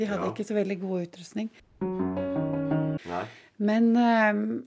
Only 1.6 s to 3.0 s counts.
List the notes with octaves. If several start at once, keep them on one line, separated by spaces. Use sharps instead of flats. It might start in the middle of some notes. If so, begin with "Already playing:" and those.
F#3
F#2
C#4
D#3
C#4
D#3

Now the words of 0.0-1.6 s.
De hadde ja. ikke så veldig god utrustning.